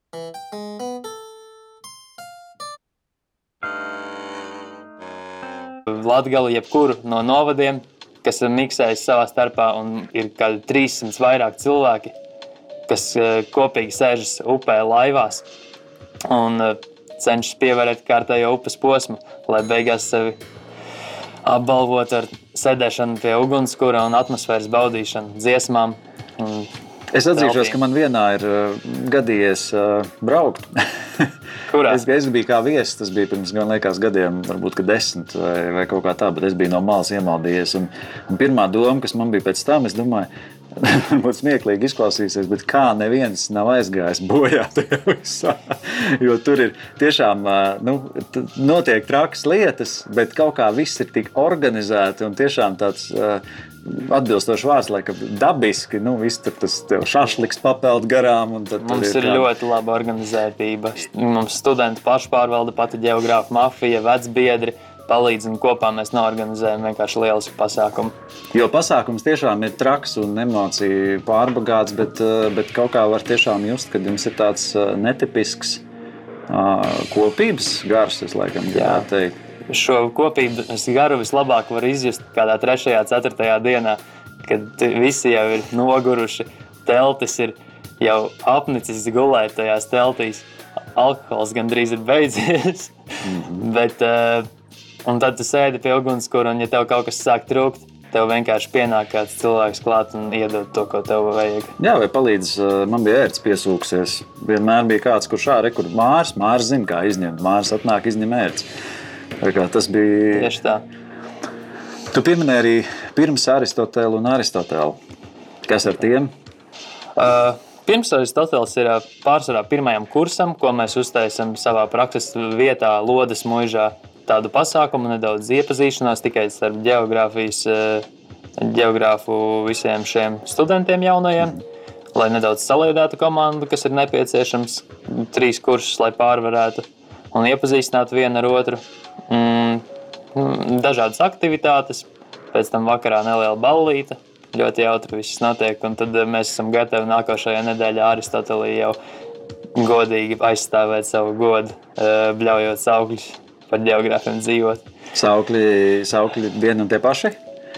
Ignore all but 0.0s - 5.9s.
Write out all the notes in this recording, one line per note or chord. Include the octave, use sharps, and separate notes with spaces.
E3
G5
G#3
B3
A4
C6
F5
D5
G2 A3 D#4 F5
F#2
C4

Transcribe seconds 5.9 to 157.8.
latgali, jebkuru no novadiem, kas ir miksējis savā starpā, un ir kādi 300 vairāk cilvēki, kas uh, kopīgi sēžas upē laivās un cenšas pievērst kārtējo upes posmu, lai beigās sevi apbalvot ar sēdēšanu pie ugunskura un atmosfēras baudīšanu, dziesmām. Es atzīšos, ka man vienā ir gadījies braukt. Kurā? Es, es biju kā viesis, tas bija pirms gan liekas, gadiem, varbūt ka desmit vai, vai kaut kā tā, bet es biju no malas iemaldījies. Un, un pirmā doma, kas man bija pēc tam, es domāju, Varbūt smieklīgi izklausīsies, bet kā neviens nav aizgājis bojā tajā visā. Jo tur ir tiešām nu, notiek trakas lietas, bet kaut kā viss ir tik organizēti un tiešām tāds. Ā, Atbilstoši vārds, laikam, dabiski. Nu, viss tur tas tev šašliks papeld garām. tad Mums ir kāda- ļoti laba organizētība. Mums studenti pašpārvalde, pati geogrāfa mafija, vecbiedri palīdz un kopā mēs norganizējam vienkārši lielisku pasākumu. Jo pasākums tiešām ir traks un emociju pārbagāts, bet, eh, bet kaut kā var tiešām just, ka jums ir tāds eh, netipisks uh, kopības gars, es laikam gribētu teikt. Šo kopības garu vislabāk var izjust kādā 3. un 4. dienā, kad visi jau ir noguruši. Teltis ir jau apnicis gulēt tajās teltīs. Alkohols gandrīz ir beidzies. Mm -hmm. Bet, uh, un tad tu sēdi pie ugunskura, un ja tev kaut kas sāk trūkt, tev vienkārši pienāk kāds cilvēks klāt un iedod to, ko tev vajag. Jā, vai palīdz, eh, man bija ērts piesūksies. Vienmēr bija kāds, kurš ārā kur mārs, mārs zina, kā izņemt. Mārs atnāk, izņem ērts. Tas bija. Tieši tā. Tu pieminēji arī pirms Aristotela un Aristotela. Kas ar tiem? Uh, Pirms Aristoteles ir uh, pārsvarā pirmajam kursam, ko mēs uztaisām savā prakses vietā, Lodes mūžā. Tādu pasākumu, nedaudz iepazīšanās tikai starp geogrāfijas, geogrāfu visiem šiem studentiem jaunajiem, lai nedaudz saliedētu komandu, kas ir nepieciešams, trīs kursus, lai pārvarētu un iepazīstinātu vienu ar otru. Mm, mm dažādas aktivitātes, pēc tam vakarā neliela ballīte ļoti jautri viss notiek. Un tad eh, mēs esam gatavi nākošajā nedēļā Aristotelī jau godīgi aizstāvēt savu godu, eh, bļaujot saukļus par geogrāfiem dzīvot. Saukļi, saukļi vieni un tie paši?